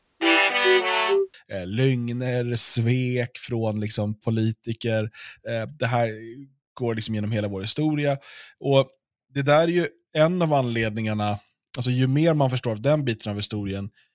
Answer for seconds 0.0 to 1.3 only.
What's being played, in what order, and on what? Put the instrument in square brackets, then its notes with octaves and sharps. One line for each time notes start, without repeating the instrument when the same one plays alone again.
[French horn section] E3 G3 [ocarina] E4
[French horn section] G3 B3
[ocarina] F#4
[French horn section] F#3 A3
[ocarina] G4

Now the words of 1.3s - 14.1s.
eh, lögner, svek från liksom, politiker. Eh, det här går liksom genom hela vår historia. Och Det där är ju en av anledningarna, alltså ju mer man förstår av den biten av historien,